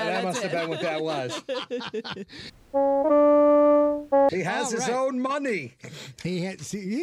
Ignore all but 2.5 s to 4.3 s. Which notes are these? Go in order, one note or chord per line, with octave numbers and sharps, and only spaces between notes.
C#4
D#4
D4
C#4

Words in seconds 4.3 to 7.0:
he has his own money. He had see, he,